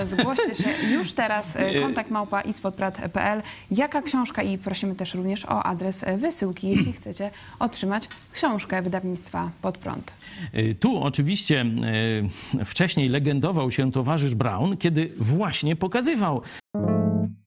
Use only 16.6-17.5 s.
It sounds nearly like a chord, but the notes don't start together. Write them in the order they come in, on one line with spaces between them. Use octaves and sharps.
G#3 G#2 F3 A3